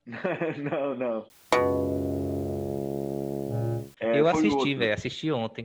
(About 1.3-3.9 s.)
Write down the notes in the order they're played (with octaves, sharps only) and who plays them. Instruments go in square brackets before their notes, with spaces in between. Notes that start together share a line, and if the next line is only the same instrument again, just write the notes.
[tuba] C#2 [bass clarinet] F#2 [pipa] B2
[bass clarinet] A#2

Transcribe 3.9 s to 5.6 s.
É, eu assisti, velho. Assisti ontem.